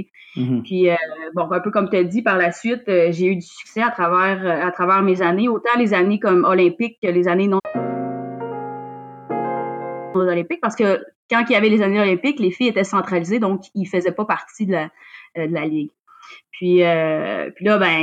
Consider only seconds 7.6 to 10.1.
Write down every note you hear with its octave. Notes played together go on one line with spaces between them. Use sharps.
D#5
C3 F#3 A#3 F5
A#4
G#4
C#3 F3 A#3 G#4
C5
A#4
C5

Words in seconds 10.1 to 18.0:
olympiques, parce que quand il y avait les années olympiques, les filles étaient centralisées, donc ils faisaient pas partie de la, de la ligue. Puis, puis là, ben.